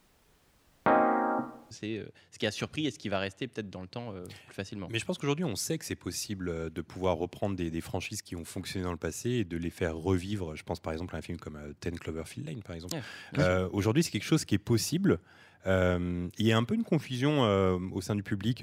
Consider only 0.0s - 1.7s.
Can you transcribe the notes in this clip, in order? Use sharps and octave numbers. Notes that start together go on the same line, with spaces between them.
A#3 C4 C#4 D#4 F#4 D#5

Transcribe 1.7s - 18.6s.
c'est ce qui a surpris et ce qui va rester peut-être dans le temps plus facilement. Mais je pense qu'aujourd'hui, on sait que c'est possible de pouvoir reprendre des, des franchises qui ont fonctionné dans le passé et de les faire revivre. Je pense par exemple à un film comme Ten Cloverfield Lane, par exemple. Euh, Aujourd'hui, c'est quelque chose qui est possible. Euh, il y a un peu une confusion euh, au sein du public.